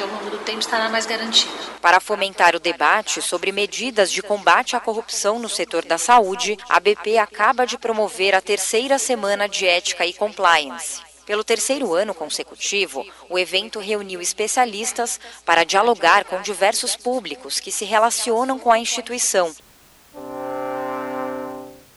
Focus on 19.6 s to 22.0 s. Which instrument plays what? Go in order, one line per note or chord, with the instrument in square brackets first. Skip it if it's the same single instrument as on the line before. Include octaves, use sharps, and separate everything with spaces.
[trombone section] C3 C4 D4